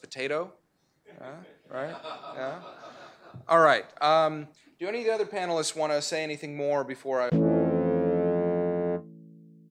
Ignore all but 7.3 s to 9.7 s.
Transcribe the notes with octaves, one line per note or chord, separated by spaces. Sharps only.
F2 E3 A3 C#4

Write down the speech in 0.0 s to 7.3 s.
potato. right? Yeah. All right. Um, do any of the other panelists want to say anything more before I